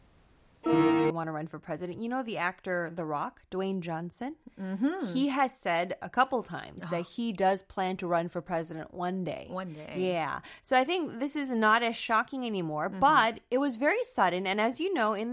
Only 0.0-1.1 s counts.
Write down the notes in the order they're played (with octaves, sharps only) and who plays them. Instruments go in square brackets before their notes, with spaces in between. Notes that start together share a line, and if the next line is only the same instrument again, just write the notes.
[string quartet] D#3 A#3 [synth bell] E4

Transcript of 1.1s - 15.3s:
want to run for president. You know the actor The Rock, Dwayne Johnson. Mm-hmm. He has said a couple times that he does plan to run for president one day. One day, yeah. So I think this is not as shocking anymore, mm-hmm. but it was very sudden. And as you know, in